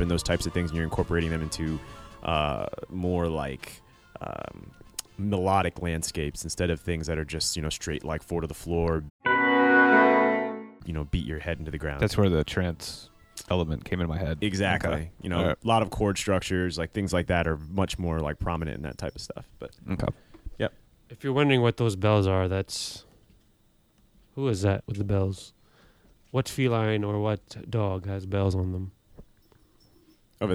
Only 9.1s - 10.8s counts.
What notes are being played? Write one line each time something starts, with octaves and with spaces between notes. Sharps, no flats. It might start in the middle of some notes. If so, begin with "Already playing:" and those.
B2 C#4 F#4 A#4 B4
A3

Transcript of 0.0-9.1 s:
and those types of things, and you're incorporating them into uh, more like um, melodic landscapes instead of things that are just you know straight like four to the floor.